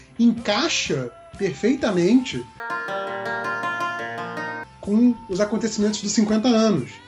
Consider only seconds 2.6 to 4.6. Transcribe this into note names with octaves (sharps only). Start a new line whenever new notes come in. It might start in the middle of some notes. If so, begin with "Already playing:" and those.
Already playing: A#3
F4
G3
A#2
A#3
F4
F4
F4
A#2
F3
D#4